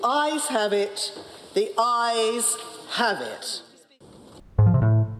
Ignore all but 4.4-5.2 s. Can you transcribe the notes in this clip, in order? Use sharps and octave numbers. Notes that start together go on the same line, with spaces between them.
G#2
F3
C3
A2